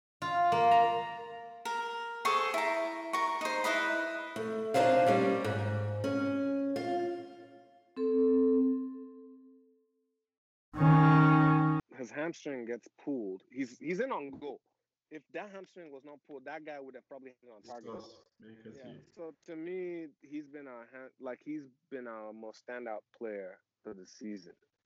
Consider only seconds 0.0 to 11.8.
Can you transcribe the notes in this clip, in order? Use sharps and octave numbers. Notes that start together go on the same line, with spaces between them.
F4
A#3
A#5
A#4
G#4 A4 C5 C#6
E4 A#5
A#4 C#6
D#4 C5
E4 B4 D#5 B5
A3
D4 D#4 G#4 C5 C#5 F5
G3 A#3 C#4 D5
G#2
C#4
F4
C4 A4
D#3 C#4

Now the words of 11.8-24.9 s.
his hamstring gets pulled. He's he's in on goal. If that hamstring was not pulled, that guy would have probably hit on target. Yeah. So to me, he's been a like he's been our most standout player for the season.